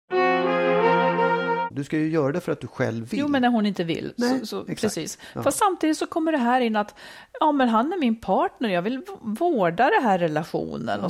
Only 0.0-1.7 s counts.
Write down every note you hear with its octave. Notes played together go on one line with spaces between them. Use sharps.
F3 C4 F#4
G#4
A#4
A#4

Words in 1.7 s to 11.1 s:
Du ska ju göra det för att du själv vill. Jo, men när hon inte vill. Nej, så, så, precis. Ja. Fast samtidigt så kommer det här in att ja, men han är min partner, jag vill vårda den här relationen.